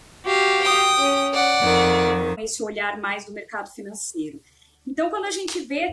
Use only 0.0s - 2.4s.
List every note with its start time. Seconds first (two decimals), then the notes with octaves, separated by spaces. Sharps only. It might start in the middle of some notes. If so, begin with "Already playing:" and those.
0.25 F#4 G4 F5
0.62 G5 D#6
0.99 C#4
1.33 D5 F#5
1.62 F2 D#3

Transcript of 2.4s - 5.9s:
esse olhar mais do mercado financeiro. Então, quando a gente vê